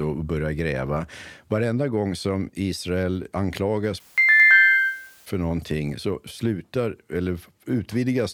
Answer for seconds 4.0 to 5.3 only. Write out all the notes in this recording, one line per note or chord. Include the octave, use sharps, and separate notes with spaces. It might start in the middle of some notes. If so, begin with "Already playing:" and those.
C7
A6
C7
G6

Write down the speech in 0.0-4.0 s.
och börja gräva. Varenda gång som Israel anklagas